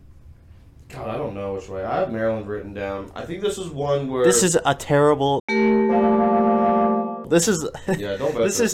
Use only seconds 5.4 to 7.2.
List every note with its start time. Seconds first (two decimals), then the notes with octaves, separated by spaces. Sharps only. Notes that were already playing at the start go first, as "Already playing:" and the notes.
5.49 A3 G4 A#4
5.89 F3 G3 A#3